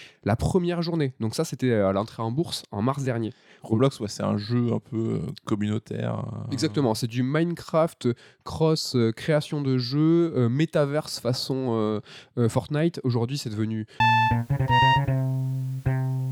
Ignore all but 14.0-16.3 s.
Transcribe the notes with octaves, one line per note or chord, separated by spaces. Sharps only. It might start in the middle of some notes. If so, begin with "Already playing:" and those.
Already playing: A#2 A5
A#2
C#3
C3
B2 A#5
C3
C#3
C3
C3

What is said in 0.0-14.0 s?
la première journée. Donc ça, c'était à l'entrée en bourse en mars dernier. Roblox, ouais, c'est un jeu un peu euh, communautaire. euh, Exactement, c'est du Minecraft euh, cross euh, création de jeux, euh, metaverse façon euh, Fortnite. Aujourd'hui, c'est devenu